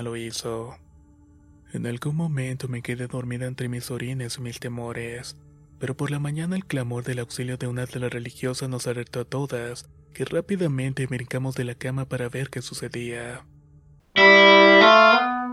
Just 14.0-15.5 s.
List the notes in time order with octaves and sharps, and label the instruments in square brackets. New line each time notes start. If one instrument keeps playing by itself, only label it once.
[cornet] G3 [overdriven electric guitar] E4
[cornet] A3 [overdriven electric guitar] F4
[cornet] B3